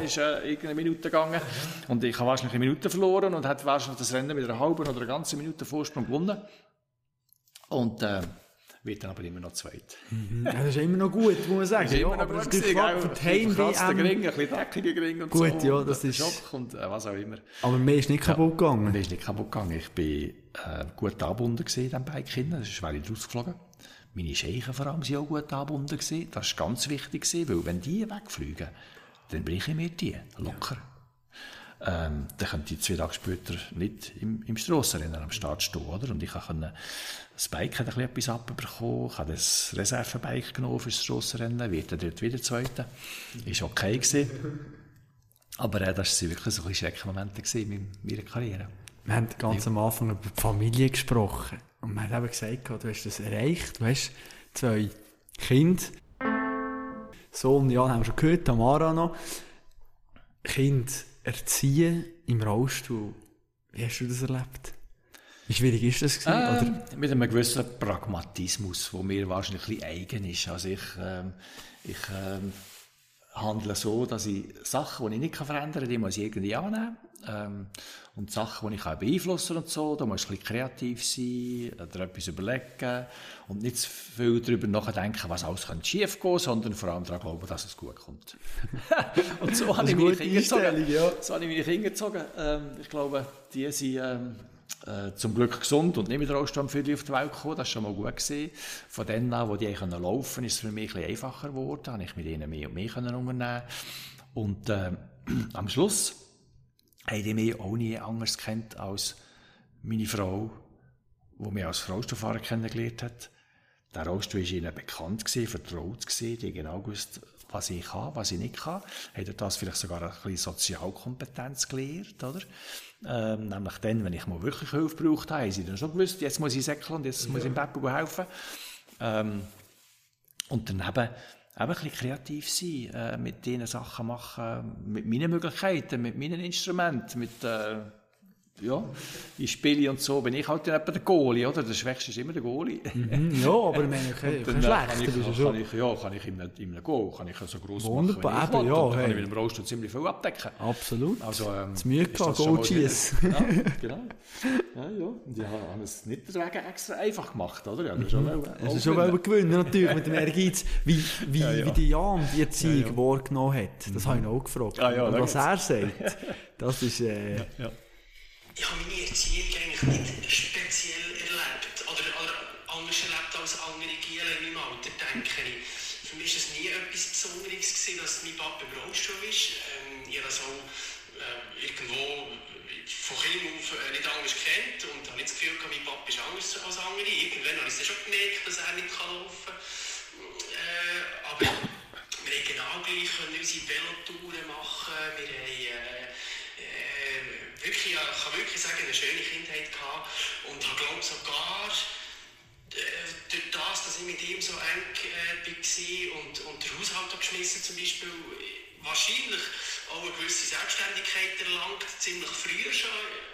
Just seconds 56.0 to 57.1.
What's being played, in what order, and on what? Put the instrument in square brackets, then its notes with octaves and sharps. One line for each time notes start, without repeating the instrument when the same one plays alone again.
[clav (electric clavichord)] A3 C4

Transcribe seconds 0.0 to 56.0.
ist äh, irgendeine Minute gegangen. Und ich habe wahrscheinlich eine Minute verloren und habe wahrscheinlich das Rennen mit einer halben oder einer ganzen Minute Vorsprung gewonnen. Und, äh, wird dann aber immer noch zweit. Mhm. Ja, das ist immer noch gut, muss man sagen. Das ist immer ja, noch gut gewesen, für die Heim-WM. Ein bisschen dreckiger und gut, so. ja, das ist... Schock und äh, was auch immer. Aber mir ist nicht kaputt gegangen. Ja, mir ist nicht kaputt gegangen. Ich bin äh, gut angebunden gewesen, diesem Bike hinten. Das ist schwer rausgeflogen. Meine Scheichen vor allem sind auch gut angebunden gewesen. Das war ganz wichtig gewesen, weil wenn die wegfliegen, dann bringe ich mir die. Locker. Ja. Ähm, dann könnte ich zwei Tage später nicht im, im Strassenrennen am Start stehen, oder? Und ich konnte das Bike hat ein bisschen etwas abbekommen, ich habe das Reservebike genommen für das Strassenrennen, wird dann dort wieder Zweiter. Ist okay gewesen. Aber äh, das waren wirklich so ein Schreckmomente in meiner Karriere. Wir haben ganz ja. am Anfang über die Familie gesprochen. Und man hat eben gesagt, du hast das erreicht, du hast zwei Kinder,